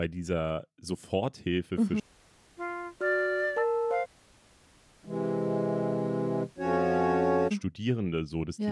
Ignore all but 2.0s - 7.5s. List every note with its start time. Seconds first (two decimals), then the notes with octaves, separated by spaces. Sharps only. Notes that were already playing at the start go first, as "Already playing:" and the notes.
2.57 F4
3.01 F#4 D5 F6
3.56 A#4 A5 E6
3.91 C5 F5
5.05 C3 E3 G#3
6.58 F2 F3 C#4 F#4 C#5